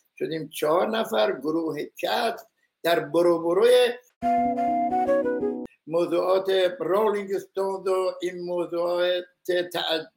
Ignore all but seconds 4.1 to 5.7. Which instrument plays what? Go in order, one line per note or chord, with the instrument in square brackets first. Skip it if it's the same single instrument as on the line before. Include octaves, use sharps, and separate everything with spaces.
[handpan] B3 [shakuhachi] F5
[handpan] B3
C#4
[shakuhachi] F5
[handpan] D#4
[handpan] F#4 [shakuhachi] F#5
[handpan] D#4 [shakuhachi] C#5
[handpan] C#4 [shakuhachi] B4
[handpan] B3 [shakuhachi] G#4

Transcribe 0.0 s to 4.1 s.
شدیم چهار نفر گروه کت در برو بروی